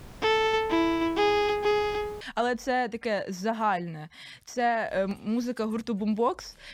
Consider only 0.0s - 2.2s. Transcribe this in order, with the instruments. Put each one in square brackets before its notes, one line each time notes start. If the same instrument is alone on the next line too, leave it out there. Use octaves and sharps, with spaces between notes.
[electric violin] A4
E4
G#4
G#4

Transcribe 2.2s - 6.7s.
Але це таке загальне. Це е, музика гурту Бумбокс